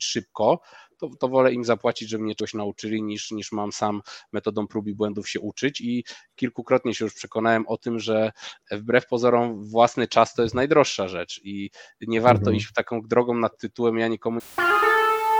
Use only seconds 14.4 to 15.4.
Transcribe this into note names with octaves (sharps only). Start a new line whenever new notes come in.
F4
G#4
A4